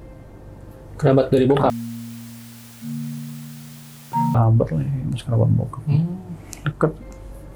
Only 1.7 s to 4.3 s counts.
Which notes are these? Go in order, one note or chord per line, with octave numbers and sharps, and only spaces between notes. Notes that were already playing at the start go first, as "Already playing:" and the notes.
Already playing: A#2 A#3
D3 A#3
C#3 E3 A#3 A#5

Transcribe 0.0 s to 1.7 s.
Kerabat dari bokap.